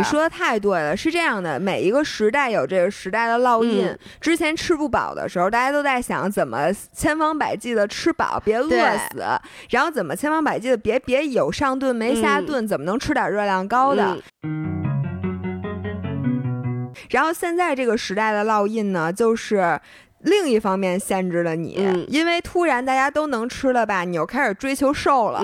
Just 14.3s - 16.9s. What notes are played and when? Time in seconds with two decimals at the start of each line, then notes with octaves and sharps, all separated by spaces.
14.44 D#3
14.64 F#2
14.84 C#3 G#3
15.04 F#2 F3
15.24 F#2 F#3
15.44 F#2 F#3
15.64 F#2 G#3
15.84 F#2 G#3
16.04 C#3 A3
16.24 B2 B3
16.44 B2
16.64 B2